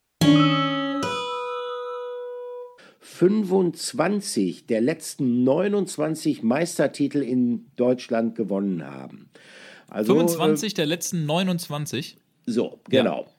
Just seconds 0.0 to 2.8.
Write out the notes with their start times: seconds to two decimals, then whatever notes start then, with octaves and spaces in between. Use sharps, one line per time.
0.21 D#3 C#4 D4
0.36 D#6 E6
1.03 B4